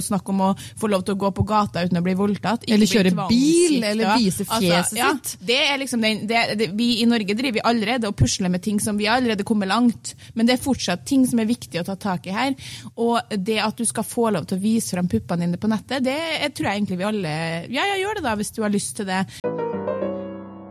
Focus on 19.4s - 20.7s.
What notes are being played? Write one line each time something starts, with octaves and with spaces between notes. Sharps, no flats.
A1 B4
A#4
G2 A#4
C5
C2 C#5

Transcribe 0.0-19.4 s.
jo snakk om å få lov til å gå på gata uten å bli voldtatt. Eller kjøre bil, eller vise altså, fjeset altså, ja, sitt. Det er liksom den, det, det, vi i Norge driver allerede og pusler med ting som vi allerede kommer langt, men det er fortsatt ting som er viktig å ta tak i her. Og det at du skal få lov til å vise frem puppene dine på nettet, det tror jeg egentlig vi alle Ja, ja, gjør det da, hvis du har lyst til det.